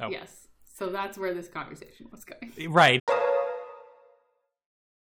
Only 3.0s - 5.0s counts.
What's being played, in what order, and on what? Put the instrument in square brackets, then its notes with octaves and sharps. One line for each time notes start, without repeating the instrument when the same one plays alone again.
[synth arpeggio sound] A#4 B4 C#5 F5 A5 D#6